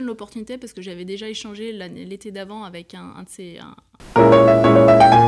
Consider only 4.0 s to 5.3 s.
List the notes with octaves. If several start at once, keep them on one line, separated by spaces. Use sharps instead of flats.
A#2 G#3 C#4 E4 A#4
C#5
E5
A#2 G#3 C#4 E4 C#5
C#5
E5
G5
A#2 G#5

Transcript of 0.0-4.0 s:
l'opportunité parce que j'avais déjà échangé l'été d'avant avec un, un de ces, un,